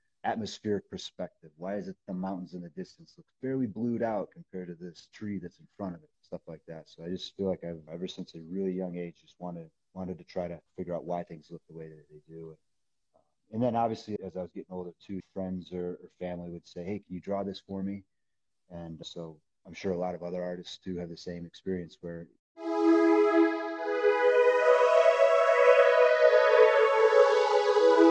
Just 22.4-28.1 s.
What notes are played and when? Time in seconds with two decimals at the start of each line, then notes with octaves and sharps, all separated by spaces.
22.55 E4 G#4
22.95 E4 G#4
23.76 G#4 B4
24.15 B4 D#5
24.55 C#5 E5
25.36 B4 D#5
26.15 A4 C#5
26.96 G#4 B4
27.76 E4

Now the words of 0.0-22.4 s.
atmospheric perspective. Why is it the mountains in the distance look fairly blued out compared to this tree that's in front of it? Stuff like that. So I just feel like I've ever since a really young age just wanted wanted to try to figure out why things look the way that they do and then obviously as I was getting older too, friends or, or, family would say, "Hey, can you draw this for me?" And so I'm sure a lot of other artists too have the same experience where